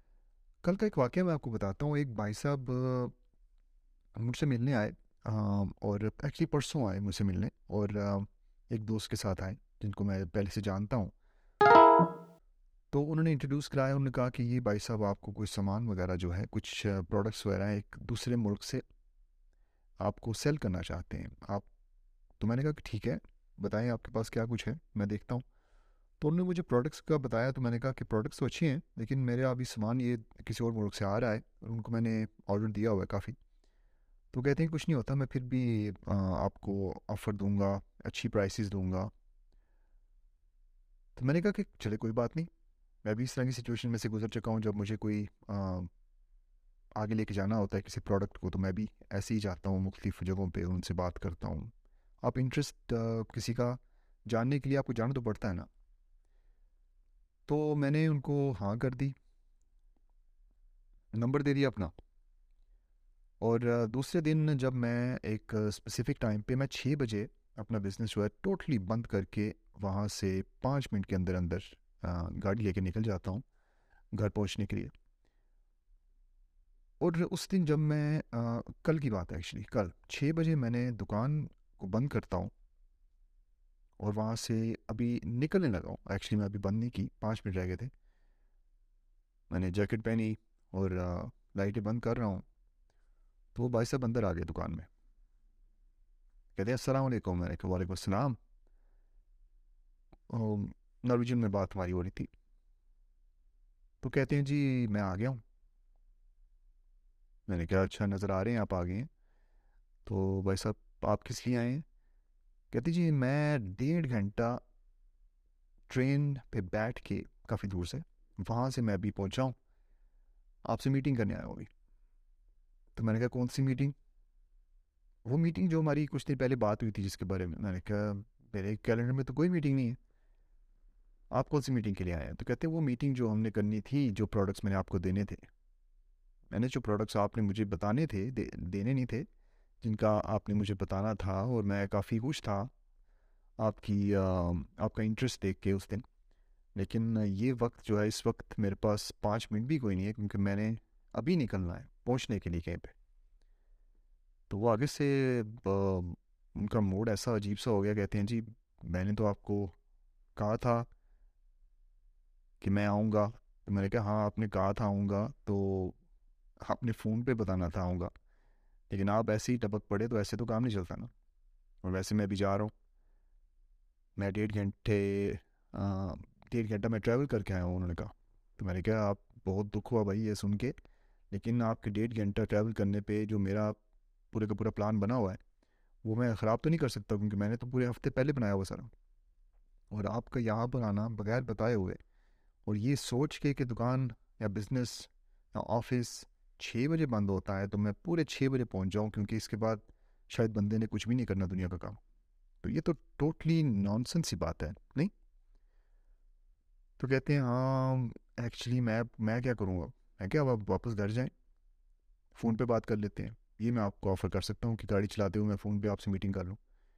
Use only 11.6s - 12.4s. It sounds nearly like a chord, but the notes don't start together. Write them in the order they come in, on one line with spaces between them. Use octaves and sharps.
G#4 F5 A#4 E4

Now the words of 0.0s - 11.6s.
کل کا ایک واقعہ میں آپ کو بتاتا ہوں، ایک بھائی صاحب مجھ سے ملنے آئے اور ایکچولی پرسوں آئے مجھ سے ملنے، اور ایک دوست کے ساتھ آئے۔ جن کو میں پہلے سے جانتا ہوں۔